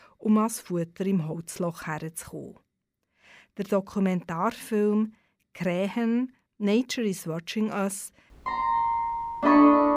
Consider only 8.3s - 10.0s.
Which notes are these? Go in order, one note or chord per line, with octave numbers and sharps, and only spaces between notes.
A#5 C6
D4 E4 A4 D#5 B5 C#6